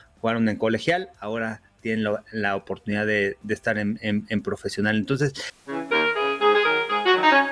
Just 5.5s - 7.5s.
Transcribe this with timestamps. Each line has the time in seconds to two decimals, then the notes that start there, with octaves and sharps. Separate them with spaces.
5.67 C#3 E3
5.92 D#2 A#4
6.16 C#3 E3 G#4
6.41 G#2 G#4
6.55 G#4
6.66 D#3 F#3 A#4
6.89 G#2 G#4
7.06 F#4
7.14 D#3 F#3
7.23 D#4
7.32 C#4